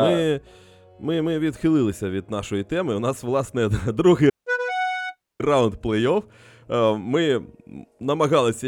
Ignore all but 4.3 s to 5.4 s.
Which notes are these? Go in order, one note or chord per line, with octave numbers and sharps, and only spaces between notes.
B4
B4
F#5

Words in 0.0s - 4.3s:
ми, ми, ми відхилилися від нашої теми. У нас, власне, другий